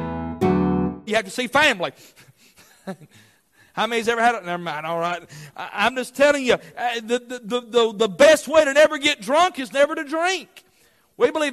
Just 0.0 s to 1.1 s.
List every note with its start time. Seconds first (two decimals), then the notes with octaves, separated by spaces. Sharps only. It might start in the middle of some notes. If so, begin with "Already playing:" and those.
Already playing: E2 E3 A3
0.41 E2 D3 F#3 A3 F#4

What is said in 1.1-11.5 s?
You have to see family. How many's ever had it? Never mind. All right. I, am just telling you, uh, the, the, the, the best way to never get drunk is never to drink. We believe